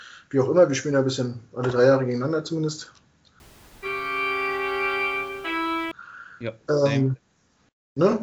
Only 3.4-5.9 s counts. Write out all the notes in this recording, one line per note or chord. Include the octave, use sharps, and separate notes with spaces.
C#3 C#4 G4
E4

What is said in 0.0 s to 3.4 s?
Wie auch immer, wir spielen ja ein bisschen alle drei Jahre gegeneinander zumindest.